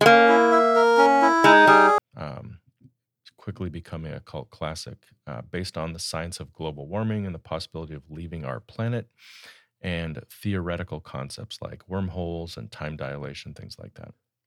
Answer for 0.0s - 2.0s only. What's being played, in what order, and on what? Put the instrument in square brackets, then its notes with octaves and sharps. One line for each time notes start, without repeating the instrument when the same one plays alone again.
[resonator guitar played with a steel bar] G#3
[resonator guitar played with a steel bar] A#3 [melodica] C#4
[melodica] E4
E5
A#4
C#4
E4
[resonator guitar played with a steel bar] G#3 [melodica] D#4
[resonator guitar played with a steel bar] G3 [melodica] G#4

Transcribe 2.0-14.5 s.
um, quickly becoming a cult classic, uh, based on the science of global warming and the possibility of leaving our planet, and theoretical concepts like wormholes and time dilation, things like that.